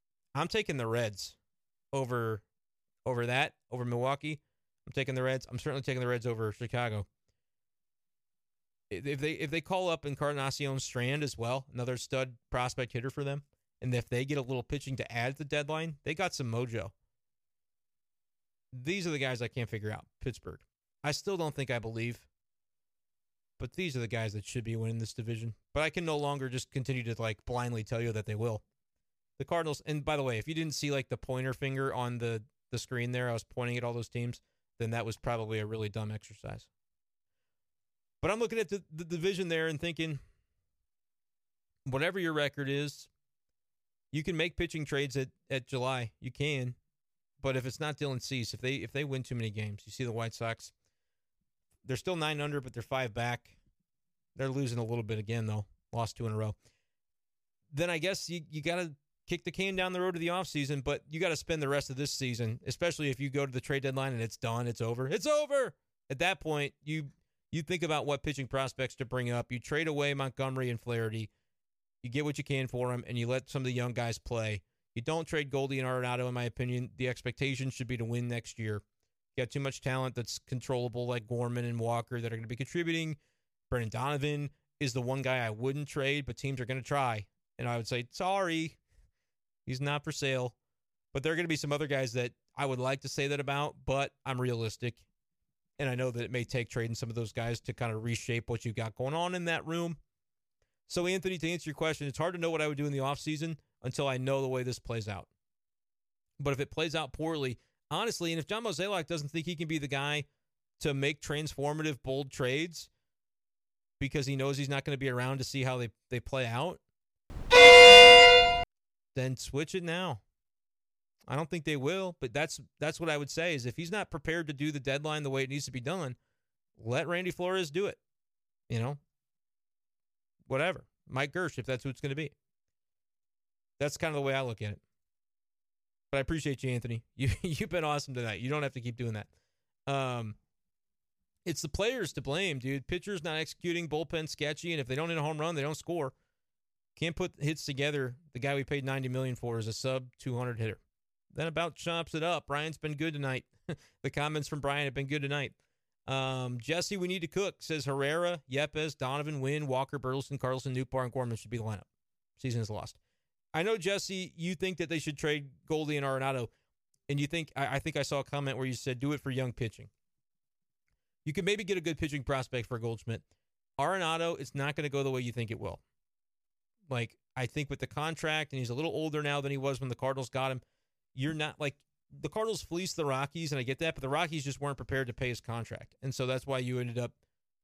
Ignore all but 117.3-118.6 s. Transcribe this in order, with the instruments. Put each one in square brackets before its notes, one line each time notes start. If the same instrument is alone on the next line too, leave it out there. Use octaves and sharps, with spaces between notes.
[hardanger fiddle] B4 F5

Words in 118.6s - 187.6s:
then switch it now. I don't think they will, but that's that's what I would say is if he's not prepared to do the deadline the way it needs to be done, let Randy Flores do it. You know, whatever. Mike Girsch, if that's who it's going to be. That's kind of the way I look at it. But I appreciate you, Anthony. You you've been awesome tonight. You don't have to keep doing that. Um, it's the players to blame, dude. Pitchers not executing, bullpen sketchy, and if they don't hit a home run, they don't score. Can't put hits together. The guy we paid ninety million for is a sub two hundred hitter. Then about chops it up. Brian's been good tonight. the comments from Brian have been good tonight. Um, Jesse, we need to cook. Says Herrera, Yepez, Donovan, Winn, Walker, Burleson, Carlson, Nootbaar, and Gorman should be the lineup. Season is lost. I know Jesse, you think that they should trade Goldie and Arenado, and you think I, I think I saw a comment where you said do it for young pitching. You can maybe get a good pitching prospect for Goldschmidt. Arenado, it's not going to go the way you think it will. Like I think with the contract, and he's a little older now than he was when the Cardinals got him. You're not like the Cardinals fleeced the Rockies, and I get that, but the Rockies just weren't prepared to pay his contract, and so that's why you ended up